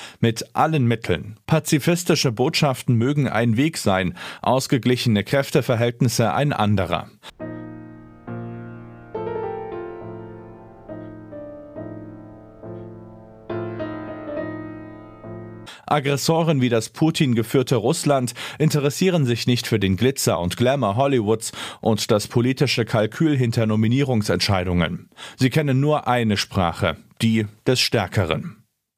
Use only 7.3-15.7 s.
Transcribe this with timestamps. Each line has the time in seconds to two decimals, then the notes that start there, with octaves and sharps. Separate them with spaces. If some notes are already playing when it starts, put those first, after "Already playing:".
7.39 A#2 F3 D#4
8.27 A#2 F3
9.14 A2 F3 A4
9.26 A#4
9.35 A4
9.43 G4
9.72 F4
10.01 A2 F3
10.89 A2 F3 D#4
11.32 D4
11.76 A2 F3 D#4
12.63 A2 F3
13.50 A2 F3 F4
13.79 D#4
14.08 D#4
14.27 D4
14.37 A2 F3 D#4
15.24 A2 F3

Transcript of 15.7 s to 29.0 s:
Aggressoren wie das Putin geführte Russland interessieren sich nicht für den Glitzer und Glamour Hollywoods und das politische Kalkül hinter Nominierungsentscheidungen. Sie kennen nur eine Sprache, die des Stärkeren.